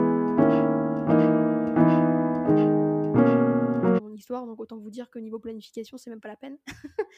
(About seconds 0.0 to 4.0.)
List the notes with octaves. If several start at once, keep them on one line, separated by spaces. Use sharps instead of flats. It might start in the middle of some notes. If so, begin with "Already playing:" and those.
Already playing: E3 G#3 B3 E4
D#3 A#3 C#4 E4
E3 A#3 D#4
E3 B3 D#4
D#3 G#3 D#4
B2 A#3 C#4
F#3 A#3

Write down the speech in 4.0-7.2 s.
mon histoire, donc autant vous dire que niveau planification, c'est même pas la peine.